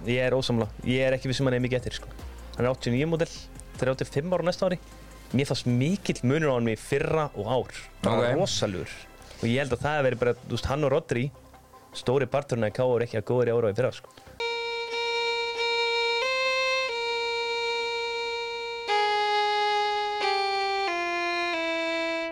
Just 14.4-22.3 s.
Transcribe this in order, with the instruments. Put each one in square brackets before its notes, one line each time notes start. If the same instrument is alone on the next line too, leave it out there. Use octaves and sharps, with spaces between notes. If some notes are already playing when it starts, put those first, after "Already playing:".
Already playing: [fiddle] A#4
A#4
A#4
C5
A#4
G#4
G4
F4
E4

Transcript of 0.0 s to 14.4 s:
ég er ósamla ég er ekki vissum hann er mikið eftir sko. hann er 89 model, þeir eru 85 ára næsta ári. Mér fannst mikill munur á hann í fyrra og ár. Það var Ok. rosalur og ég held að það verið bara, þú veist, hann og Rodri stóri parturinn að káur ekki að góður í ára og í fyrra sko.